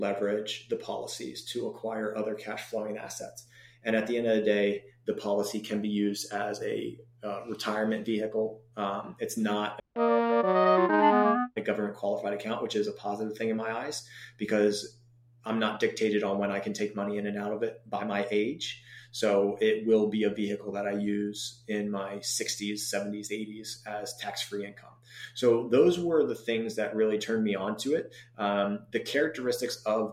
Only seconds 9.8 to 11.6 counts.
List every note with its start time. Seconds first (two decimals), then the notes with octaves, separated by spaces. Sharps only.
9.97 A#3 D#5
10.08 D5
10.20 A#4
10.31 D5
10.43 F#3 D5
10.54 D#5
10.65 D#5
10.77 F4
10.89 G#3 D#4
11.01 D4
11.11 B3
11.24 A#3
11.35 B3